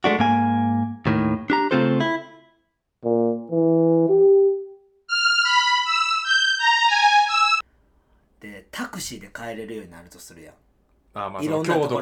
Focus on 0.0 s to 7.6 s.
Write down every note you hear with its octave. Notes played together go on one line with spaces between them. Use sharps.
G#3 A3 D4 F#4
G#2 A#3 G#5
D#2 A2 D#3
D4 G4 A#5
C#3 A3 C4 F4 A4 C5
E4
A#2
E3
G4
F6
B5
E6
G6
A#5
G#5
E6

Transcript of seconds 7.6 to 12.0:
んでタクシーで帰れるようになるとするやん。あまあいろんなところ。